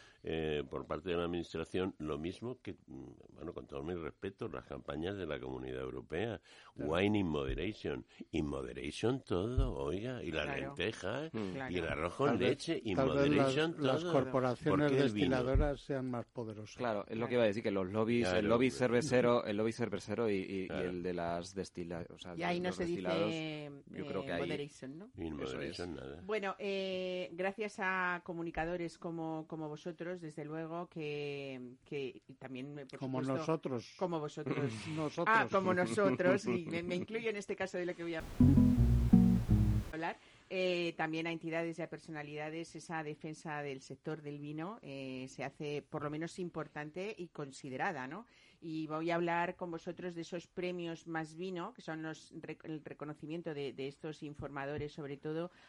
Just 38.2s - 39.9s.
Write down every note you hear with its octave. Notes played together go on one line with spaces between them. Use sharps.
F#1 F#2 C#3 B3
C#4
G#3 B3
B1 A#2
A#1 A#2 F#3 A#3
A#1 G#2